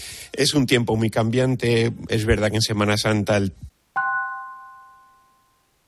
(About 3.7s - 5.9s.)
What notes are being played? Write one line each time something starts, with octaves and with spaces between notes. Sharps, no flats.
G5 C6 F#6